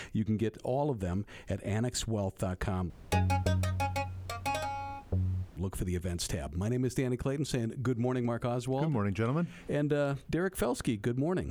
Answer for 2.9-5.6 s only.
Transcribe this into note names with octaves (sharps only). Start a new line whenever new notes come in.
F#2 G#3
C#4
F#2 D#4
D#4
C#4
C#4
A#3
C#4
D#4
C#4
F#2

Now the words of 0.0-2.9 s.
You can get all of them at annexwealth.com.